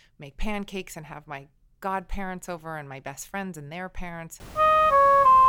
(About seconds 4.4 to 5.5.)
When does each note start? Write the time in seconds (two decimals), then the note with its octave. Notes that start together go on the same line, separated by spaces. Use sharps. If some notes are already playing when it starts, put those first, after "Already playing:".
4.57 D#5
4.91 C#5
5.25 C5